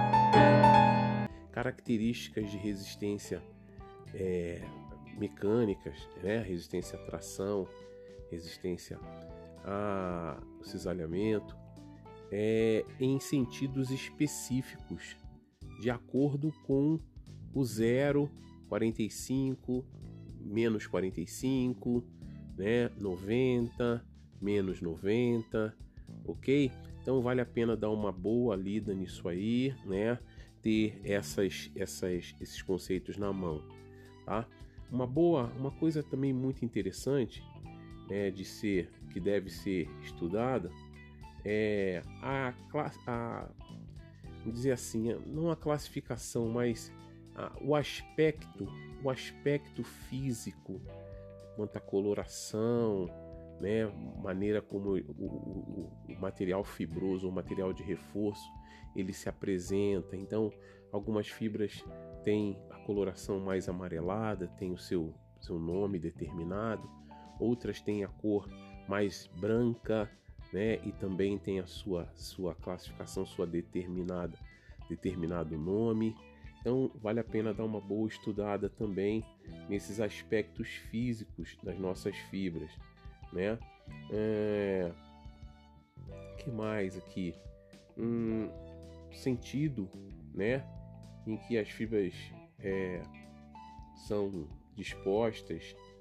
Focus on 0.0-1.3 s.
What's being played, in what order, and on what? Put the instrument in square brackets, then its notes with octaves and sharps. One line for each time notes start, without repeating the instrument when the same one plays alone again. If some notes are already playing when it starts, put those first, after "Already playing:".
Already playing: [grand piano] B2 G#3 D4 G#5
A5
B2 G#3 D4 G#5
A5
G#5